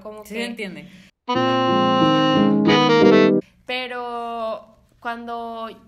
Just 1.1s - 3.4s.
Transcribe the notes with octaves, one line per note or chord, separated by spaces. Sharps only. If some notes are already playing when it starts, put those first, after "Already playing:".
B3
A#2 C4
F3 G#3
D#3
G#3 C#4
D#3 G#3 B3
A#3
G3 A#3 B3 D#4 G4
A3